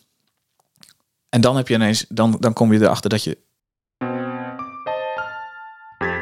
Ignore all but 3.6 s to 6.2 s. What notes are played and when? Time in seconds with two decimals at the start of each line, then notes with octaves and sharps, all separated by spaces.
4.01 B2 C4
4.59 D6
4.86 C5 D#5 A5
5.17 A5 F6
6.01 F2 G4 G#6 A6 B6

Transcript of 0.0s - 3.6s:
En dan heb je ineens, dan, dan kom je erachter dat je